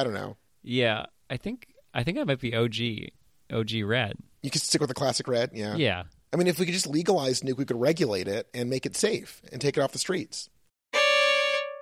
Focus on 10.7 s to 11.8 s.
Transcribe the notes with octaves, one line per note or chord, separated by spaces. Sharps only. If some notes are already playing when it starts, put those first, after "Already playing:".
C#5 D5